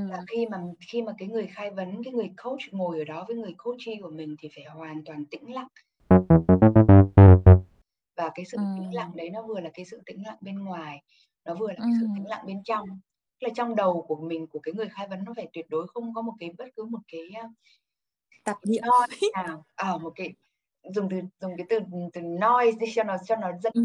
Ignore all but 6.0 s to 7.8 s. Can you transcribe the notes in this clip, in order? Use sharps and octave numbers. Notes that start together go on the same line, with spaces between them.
F#2
E2
F#2
A2
A2
G2
G2
F#2
F#2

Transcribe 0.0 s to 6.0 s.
là khi mà khi mà cái người khai vấn cái người coach ngồi ở đó với người coachee của mình thì phải hoàn toàn tĩnh lặng